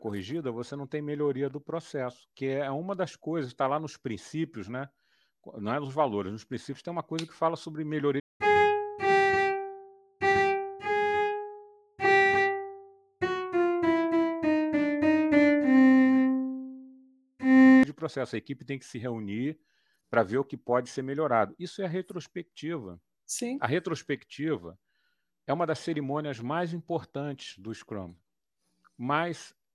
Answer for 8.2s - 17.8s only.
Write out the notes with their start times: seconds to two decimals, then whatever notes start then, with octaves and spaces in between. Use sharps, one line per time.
8.42 G#4
9.02 G4
10.22 G4
10.83 G#4
12.02 G4
13.22 F#4
13.53 F4
13.83 E4
14.12 E4
14.43 D#4
14.73 D4
15.02 D#4
15.33 D4
15.63 C4
17.43 C4